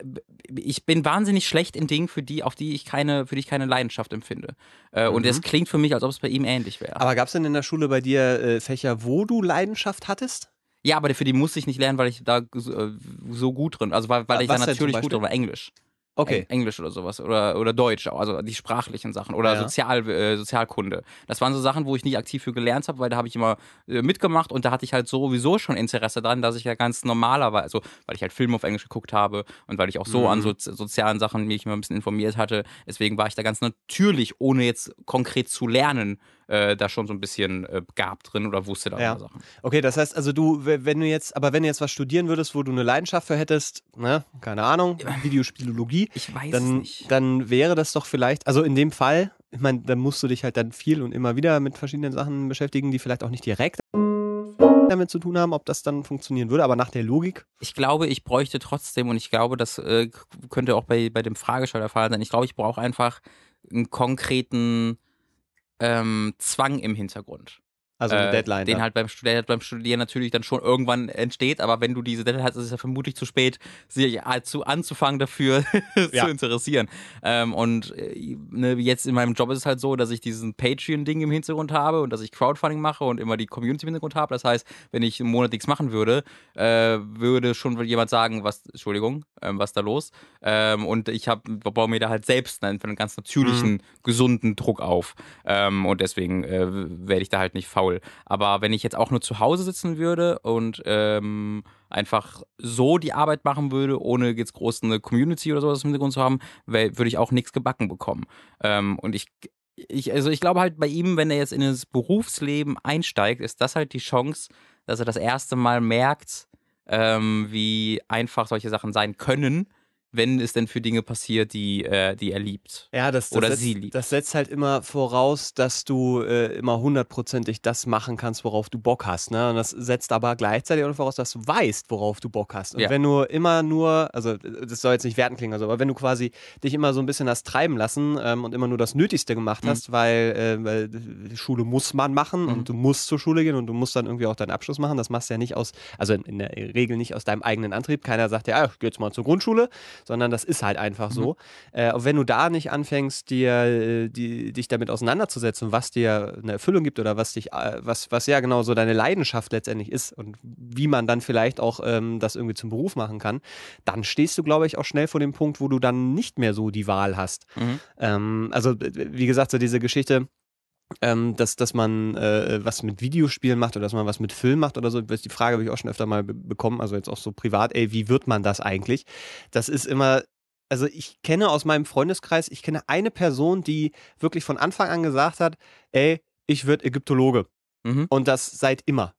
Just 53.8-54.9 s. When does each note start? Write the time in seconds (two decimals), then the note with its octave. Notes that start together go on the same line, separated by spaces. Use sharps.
53.94 G#3
54.59 C4 C#4 A#4 D#5 G#5